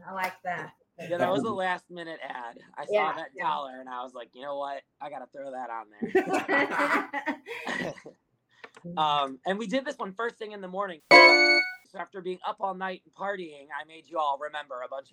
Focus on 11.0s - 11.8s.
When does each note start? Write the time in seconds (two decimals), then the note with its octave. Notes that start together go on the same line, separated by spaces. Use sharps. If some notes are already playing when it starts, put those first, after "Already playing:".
11.11 D4 E4 F4 C5 B5 C#7
11.29 F#5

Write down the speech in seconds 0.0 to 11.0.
I like that. Yeah, that was a last minute ad. I saw that yeah. dollar and I was like, you know what? I gotta throw that on there. um, and we did this one first thing in the morning.